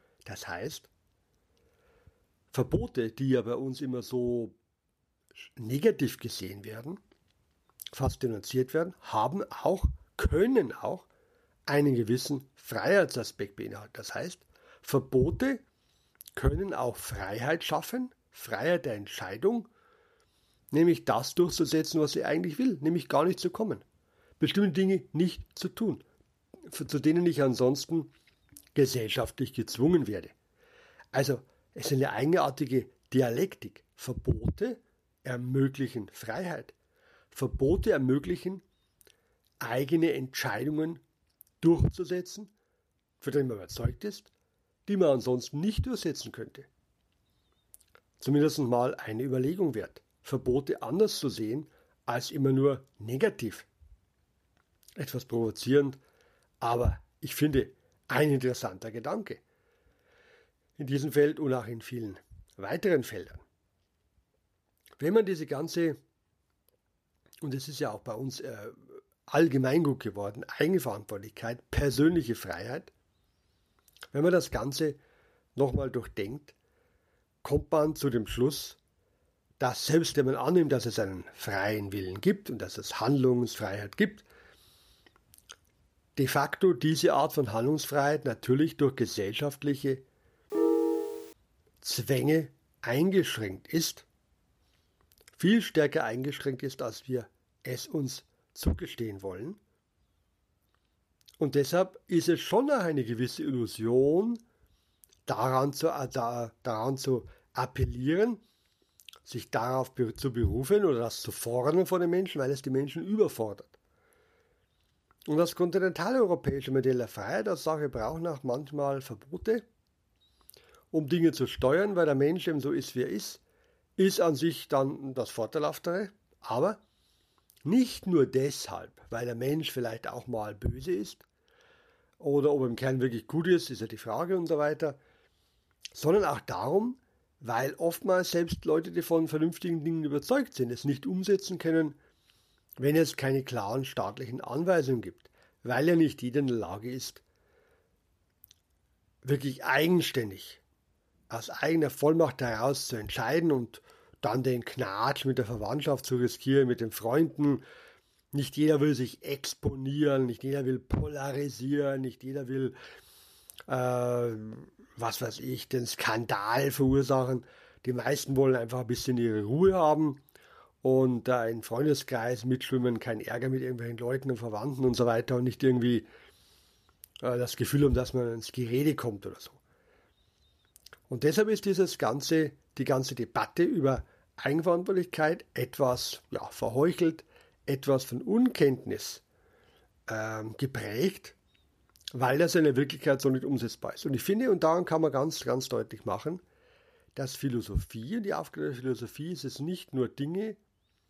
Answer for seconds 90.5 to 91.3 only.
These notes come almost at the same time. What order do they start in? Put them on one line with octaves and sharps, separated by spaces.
G#4 E4 A#4